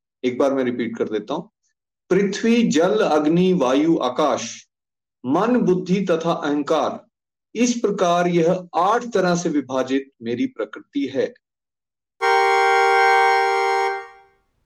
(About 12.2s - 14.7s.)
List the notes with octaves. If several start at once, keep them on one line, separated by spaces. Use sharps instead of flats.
G4 A#4 C6 C#6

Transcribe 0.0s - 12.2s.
एक बार मैं रिपीट कर देता हूँ। पृथ्वी, जल, अग्नि, वायु, आकाश, मन, बुद्धि तथा अहंकार, इस प्रकार यह आठ तरह से विभाजित मेरी प्रकृति है।